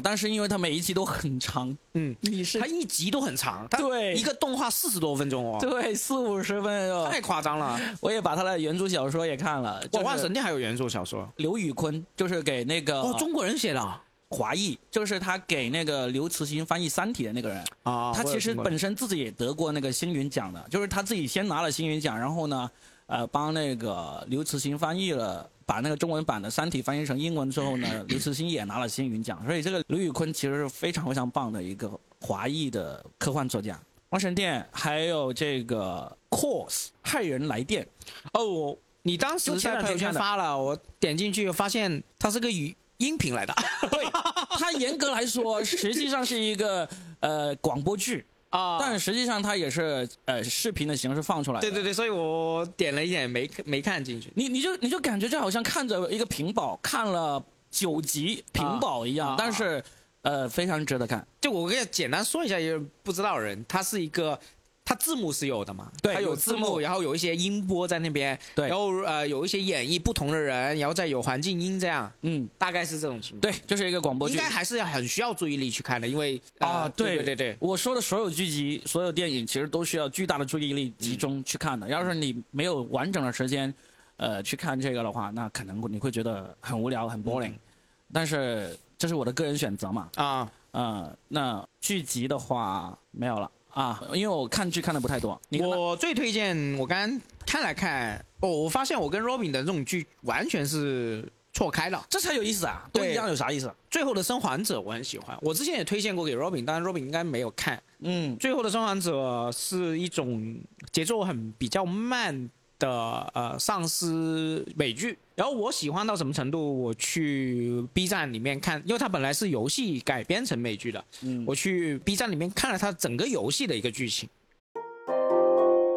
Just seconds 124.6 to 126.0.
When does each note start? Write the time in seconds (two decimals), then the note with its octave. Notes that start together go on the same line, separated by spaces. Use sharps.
124.75 A#4
125.07 C4 D5 D#5 C6
125.30 F3 D#4 G4
125.57 D#5 F#5 C#6